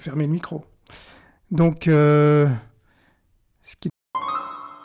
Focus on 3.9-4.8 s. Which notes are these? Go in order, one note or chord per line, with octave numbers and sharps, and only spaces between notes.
C6
C#6
D#6
E6